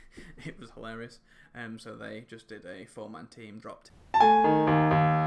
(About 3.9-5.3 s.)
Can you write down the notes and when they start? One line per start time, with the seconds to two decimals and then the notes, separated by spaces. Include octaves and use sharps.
4.14 A5
4.20 A3 G#5
4.44 D#3
4.67 D#2
4.91 D#2